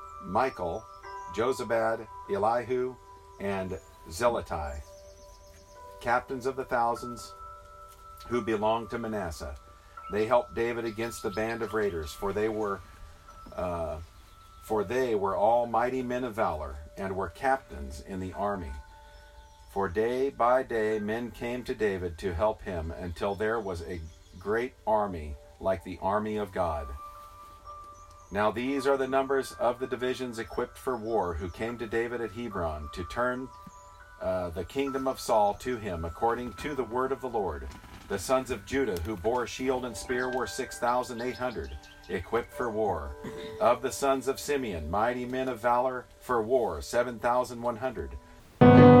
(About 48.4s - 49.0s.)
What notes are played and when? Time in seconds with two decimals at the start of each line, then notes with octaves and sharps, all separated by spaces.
48.61 G#1 B3
48.77 D3 B3